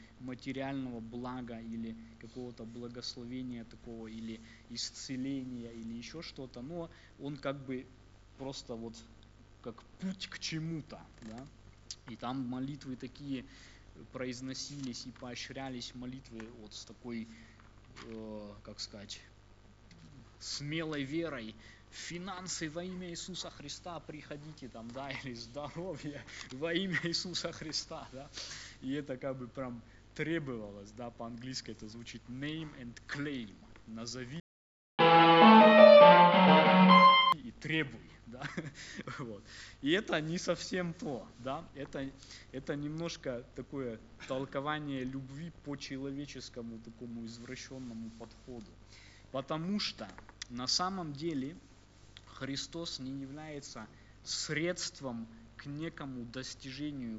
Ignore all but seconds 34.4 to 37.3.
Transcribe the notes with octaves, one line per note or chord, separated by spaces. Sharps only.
E3
A3
D#5
D5
F3
F#3
D#3
F#3
C6